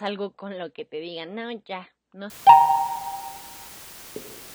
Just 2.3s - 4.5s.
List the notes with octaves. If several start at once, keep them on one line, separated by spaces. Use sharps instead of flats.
G5 A#5